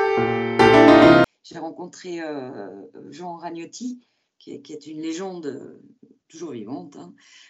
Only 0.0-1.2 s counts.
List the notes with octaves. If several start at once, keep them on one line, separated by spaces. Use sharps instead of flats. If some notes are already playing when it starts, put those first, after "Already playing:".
Already playing: G4 A4
A#2
A#2 G4 A4
D4 E4
D#4 F4
C3 E3 D#4 F4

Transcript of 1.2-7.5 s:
j'ai rencontré Jean Ragnotti, qui est, une légende toujours vivante, hein,